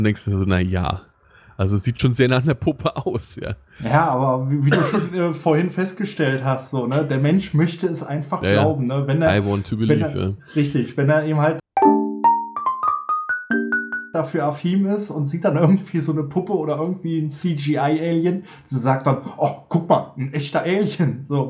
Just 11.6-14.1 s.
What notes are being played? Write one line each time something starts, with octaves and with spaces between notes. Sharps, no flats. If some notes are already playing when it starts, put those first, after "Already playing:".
G5
A3 D4 G4 A5
A#5
D6
C6
D#6
D6
D#6
F#6
A#3 D4 G4 G6
F#6
F#6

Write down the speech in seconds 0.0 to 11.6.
und denkst dir so, na ja. Also sieht schon sehr nach einer Puppe aus, ja. Ja, aber wie, wie du schon äh, vorhin festgestellt hast, so, ne, der Mensch möchte es einfach Ja, glauben, ne, wenn er, I want to wenn believe, er ja. richtig, wenn er eben halt